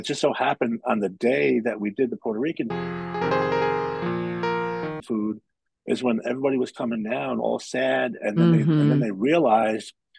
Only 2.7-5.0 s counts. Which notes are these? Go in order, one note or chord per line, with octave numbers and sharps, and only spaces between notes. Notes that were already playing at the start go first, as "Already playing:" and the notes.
Already playing: F2 C3 F3 G#4
G#4
F2 C3 D#3 A#4
G#4 C5
G#4
A#4
G#4
A#2 F3
A#4
D#3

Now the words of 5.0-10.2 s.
food is when everybody was coming down, all sad, and then mm-hmm. they, and then mm-hmm. they realized